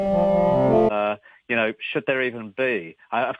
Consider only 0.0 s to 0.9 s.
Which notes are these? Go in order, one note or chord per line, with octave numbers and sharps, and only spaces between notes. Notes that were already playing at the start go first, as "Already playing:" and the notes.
Already playing: G3
F3
F3
C3
F3 A3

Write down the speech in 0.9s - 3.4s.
uh, you know, should there even be? Of